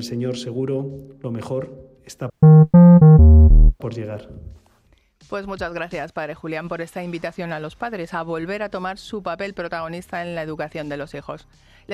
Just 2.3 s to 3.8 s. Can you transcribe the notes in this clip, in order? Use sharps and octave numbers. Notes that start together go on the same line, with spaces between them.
D#3
F3
D#3
D#2
D#1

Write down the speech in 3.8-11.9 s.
por llegar. Pues muchas gracias, Padre Julián, por esta invitación a los padres a volver a tomar su papel protagonista en la educación de los hijos. Le